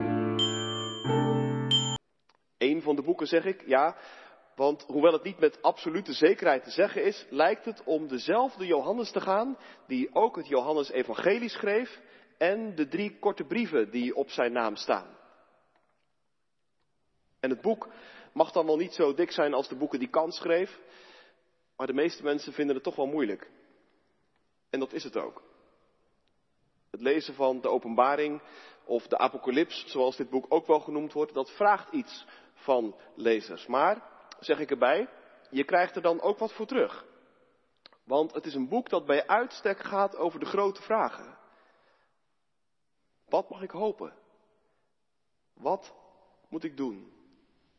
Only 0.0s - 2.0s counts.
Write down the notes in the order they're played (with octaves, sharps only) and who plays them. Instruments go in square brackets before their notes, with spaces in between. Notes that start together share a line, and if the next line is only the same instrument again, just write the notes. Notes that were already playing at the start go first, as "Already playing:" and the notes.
Already playing: [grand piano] A2 A3 D4 F4
[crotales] G7
[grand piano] C3 A3 D4 A4
[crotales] G7